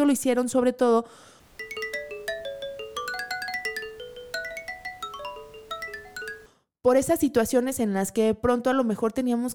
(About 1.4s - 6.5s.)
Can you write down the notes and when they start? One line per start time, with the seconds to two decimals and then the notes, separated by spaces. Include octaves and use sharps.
1.59 A4 B6
1.71 C#7
1.77 A4
1.82 B6
1.93 D5 B6
2.11 G#4
2.28 E5 A6
2.45 C#5
2.62 C#5
2.79 A4
2.96 B4 D6
3.08 F#6
3.14 F#5
3.19 G#6
3.31 F#5 F#6
3.42 G#6
3.48 F#5
3.54 B6
3.65 A4 B6
3.76 A6
3.82 A4
4.00 B4
4.16 B4
4.34 E5 F#6
4.45 B6
4.51 E5
4.57 C#7
4.68 F#5 B6
4.85 F#5 B6
5.02 G#4 E6
5.14 C#6
5.19 D5
5.25 B5
5.36 A4
5.54 A4
5.71 E5 E6
5.82 B6
5.88 G#4
5.94 A6
6.05 F#5
6.16 F#6
6.22 A4
6.28 G#6